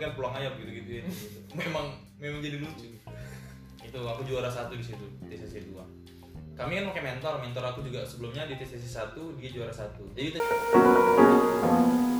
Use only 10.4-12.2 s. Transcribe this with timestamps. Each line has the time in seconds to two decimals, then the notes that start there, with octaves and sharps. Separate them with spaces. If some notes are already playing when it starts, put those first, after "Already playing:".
Already playing: A#4
10.51 A#4
10.73 B2 F#3 C#4 F#4 A#4
10.85 B4
10.96 A#4
11.07 A#4
11.18 B2 F#3 C#4 G#4
11.62 F2 F3 A#3 B3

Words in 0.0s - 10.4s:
kan pulang aja gitu gitu memang memang jadi lucu. Itu aku juara satu di situ TCC 2 kami kan pakai mentor mentor aku juga sebelumnya di TCC 1 dia juara satu. Jadi